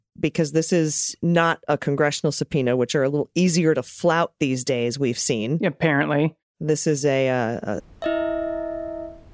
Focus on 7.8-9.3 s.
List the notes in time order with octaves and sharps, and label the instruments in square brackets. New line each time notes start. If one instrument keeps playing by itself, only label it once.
[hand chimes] E4 D#5 E5